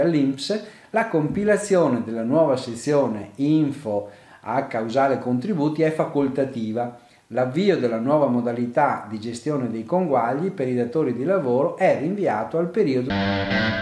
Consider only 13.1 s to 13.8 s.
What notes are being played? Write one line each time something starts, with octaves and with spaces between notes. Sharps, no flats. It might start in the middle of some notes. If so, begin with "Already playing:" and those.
Already playing: G2
A2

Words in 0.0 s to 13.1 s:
all'INPS, la compilazione della nuova sezione Info a causale contributi è facoltativa L'avvio della nuova modalità di gestione dei conguagli per i datori di lavoro è rinviato al periodo